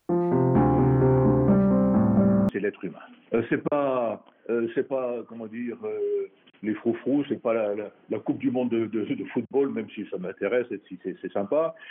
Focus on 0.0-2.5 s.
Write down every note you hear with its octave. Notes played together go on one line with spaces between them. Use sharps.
F3
C3
D2
C3
C3
D2
G3
C4
A2
G3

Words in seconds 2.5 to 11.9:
c'est l'être humain. Euh, c'est pas, euh, c'est pas, comment dire, les froufrous, c'est pas la, Coupe du Monde de, de, de, football, même si ça m'intéresse et si c'est sympa,